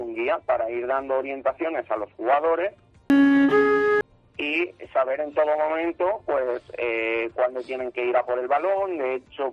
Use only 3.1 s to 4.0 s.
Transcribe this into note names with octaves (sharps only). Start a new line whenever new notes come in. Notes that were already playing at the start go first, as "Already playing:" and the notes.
Already playing: C#4
G#4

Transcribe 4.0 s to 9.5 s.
y saber en todo momento pues eh, cuándo tienen que ir a por el balón. De hecho